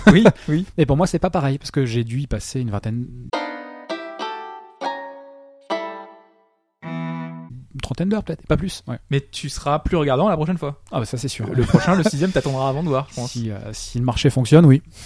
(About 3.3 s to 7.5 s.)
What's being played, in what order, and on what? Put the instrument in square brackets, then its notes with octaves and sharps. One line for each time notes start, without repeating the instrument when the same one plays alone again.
[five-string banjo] B3 D4 D#4 C5 F5
E4 G4 E5
F#4 G4 A4
C#4 D5 F#5 G#5 A#5
G3 E4 A4 E5 B5
[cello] E3 B3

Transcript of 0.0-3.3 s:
Oui, oui. Et pour moi, c'est pas pareil parce que j'ai dû y passer une vingtaine,